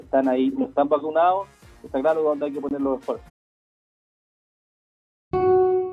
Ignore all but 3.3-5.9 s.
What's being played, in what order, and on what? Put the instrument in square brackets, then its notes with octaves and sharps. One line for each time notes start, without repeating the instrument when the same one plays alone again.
[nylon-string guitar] F#4